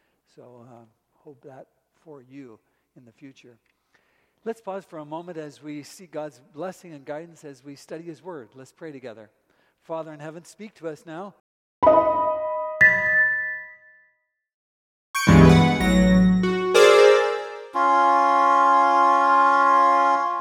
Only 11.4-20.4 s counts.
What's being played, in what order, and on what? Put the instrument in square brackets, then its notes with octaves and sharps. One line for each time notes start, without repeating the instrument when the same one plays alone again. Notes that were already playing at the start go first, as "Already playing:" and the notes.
[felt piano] D#5 B5
[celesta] A6 B6
[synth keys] C#6 G6 C#7 D7
C#2 G2 E3 G#3 B3
B4 F#5
A1 F#3 A#6
F#4
G#4 A#4 C5 D5 D6 E6
[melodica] C#4 F4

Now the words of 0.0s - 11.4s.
so, uh, hope that for you in the future. Let's pause for a moment as we seek God's blessing and guidance as we study His Word. Let's pray together. Father in heaven, speak to us now.